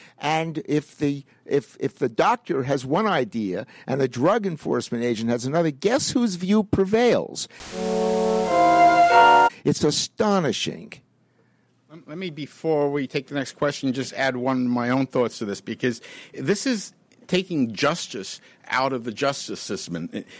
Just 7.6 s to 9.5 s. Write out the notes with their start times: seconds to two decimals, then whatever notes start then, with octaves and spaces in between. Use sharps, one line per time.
7.71 F#3 A3
8.46 D#2 E4 C5 F5
9.10 D2 D4 F#4 B4 A#5 F6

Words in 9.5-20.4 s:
It's astonishing. Let me, before we take the next question, just add one of my own thoughts to this because this is taking justice out of the justice system, and